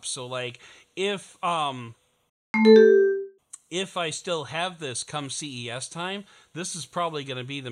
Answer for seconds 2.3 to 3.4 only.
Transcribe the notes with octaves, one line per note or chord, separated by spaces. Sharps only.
A3
A4
G4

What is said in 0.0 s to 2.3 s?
So like if um